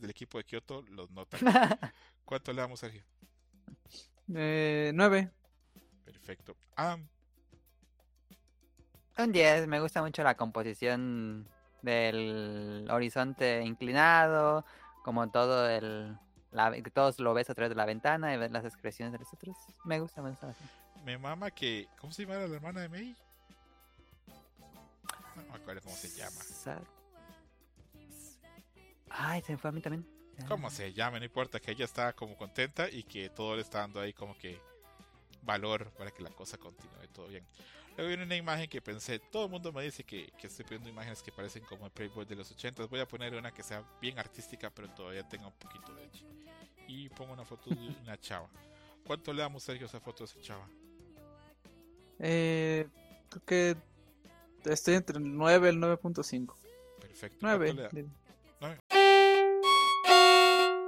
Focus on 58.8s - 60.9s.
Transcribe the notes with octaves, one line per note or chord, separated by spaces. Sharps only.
G4
C#6
F#4 F5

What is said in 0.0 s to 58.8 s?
del equipo de Kyoto los notan. ¿Cuánto le damos, Sergio? Eh, 9. Perfecto. Ah, Un 10, me gusta mucho la composición del horizonte inclinado, como todo el... La, todos lo ves a través de la ventana y ves las expresiones de los otros. Me gusta, me gusta bastante. Me mama que. ¿Cómo se llama la hermana de Mei? No me acuerdo cómo se llama. Ay, se me fue a mí también. ¿Cómo se llama? No importa, que ella está como contenta y que todo le está dando ahí como que valor para que la cosa continúe todo bien. Luego viene una imagen que pensé, todo el mundo me dice que, que estoy poniendo imágenes que parecen como el Playboy de los 80 Voy a poner una que sea bien artística, pero todavía tenga un poquito de edge. Y pongo una foto de una chava. ¿Cuánto le damos, Sergio, a esa foto de esa chava? Eh, creo que estoy entre el 9 y el 9.5. Perfecto. ¿Cuánto 9. le da- ¿Nueve?